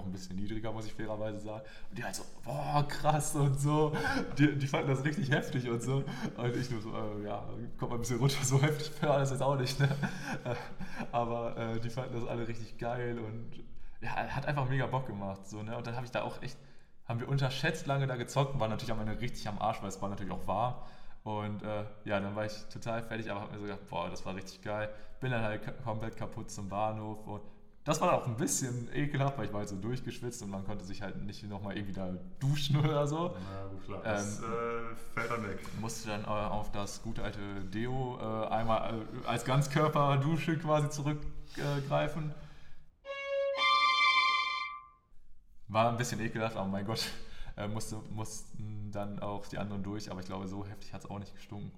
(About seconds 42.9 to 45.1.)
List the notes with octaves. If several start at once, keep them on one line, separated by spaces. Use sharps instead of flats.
C#5
C6 D6